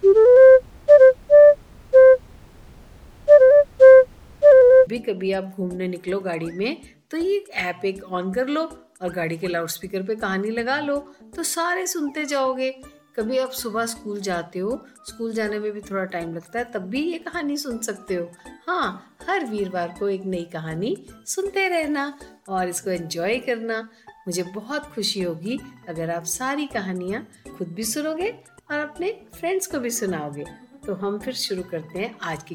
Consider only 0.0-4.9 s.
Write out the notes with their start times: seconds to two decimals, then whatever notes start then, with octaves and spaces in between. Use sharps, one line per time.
0.03 G4
0.14 A4
0.25 B4
0.36 C5
0.88 D5
0.99 C5
1.30 D5
1.93 C5
3.28 D5
3.39 C5
3.51 D5
3.80 C5
4.43 D5
4.52 C5
4.61 B4
4.70 C5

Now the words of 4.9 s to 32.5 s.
भी कभी आप घूमने निकलो गाड़ी में तो ये ऐप एक ऑन कर लो और गाड़ी के लाउड स्पीकर पे कहानी लगा लो तो सारे सुनते जाओगे। कभी आप सुबह स्कूल जाते हो स्कूल जाने में भी थोड़ा टाइम लगता है, तब भी ये कहानी सुन सकते हो। हाँ हर वीरवार को एक नई कहानी सुनते रहना और इसको एंजॉय करना। मुझे बहुत खुशी होगी अगर आप सारी कहानियाँ खुद भी सुनोगे और अपने फ्रेंड्स को भी सुनाओगे। तो हम फिर शुरू करते हैं आज की